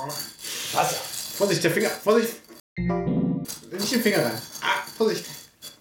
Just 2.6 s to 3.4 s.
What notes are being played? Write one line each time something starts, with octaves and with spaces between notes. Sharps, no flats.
B1 F3 A#6 C7
F4 G4 D5 F5 B5 D6
C#3 E3 F#3 A3 B3 C4